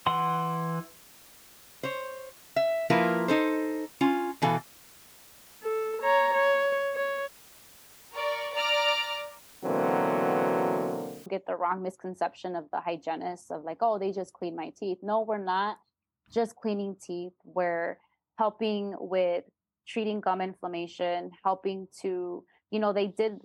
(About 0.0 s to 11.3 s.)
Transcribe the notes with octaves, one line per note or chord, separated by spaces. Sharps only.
E3 F#5 C6
C5 C#5
E5
F3 A#3 E4 F4 A#4 B4
D#4 A4 C5
C#4 F4
B2 E3 A4 F5
A4
C#5 A#5
C#5
C#5
A#4 D5 C#6
D5 A#5 D6 F6
B2 D3 E3 F#3 A#3 C4